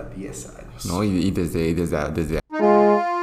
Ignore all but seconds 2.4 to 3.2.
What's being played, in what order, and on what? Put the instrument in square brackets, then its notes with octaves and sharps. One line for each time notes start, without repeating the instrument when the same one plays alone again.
[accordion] D#4
[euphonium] G#3 [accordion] F4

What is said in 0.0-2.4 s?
10 años. ¿No? Y, y, desde, desde, desde